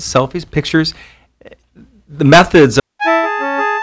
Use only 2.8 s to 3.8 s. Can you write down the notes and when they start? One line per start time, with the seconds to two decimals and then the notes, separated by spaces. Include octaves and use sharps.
3.01 G#5
3.06 E4 A5
3.23 G#4
3.40 C#4
3.58 G#4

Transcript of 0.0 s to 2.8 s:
selfies, pictures. The methods